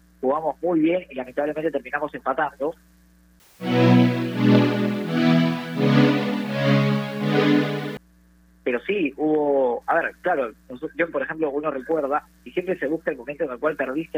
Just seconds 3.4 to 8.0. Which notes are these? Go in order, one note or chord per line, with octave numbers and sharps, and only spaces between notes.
B2 F#3 B3 E4
B2 G#3 D4
E3 B3 E4
C#3 G#3 B3 D4
C#3 G#3 C#4
D3 G#3 B3 D4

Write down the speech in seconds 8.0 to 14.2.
Pero sí, hubo, a ver, claro, yo por ejemplo uno recuerda, y siempre se busca el momento en el cual perdiste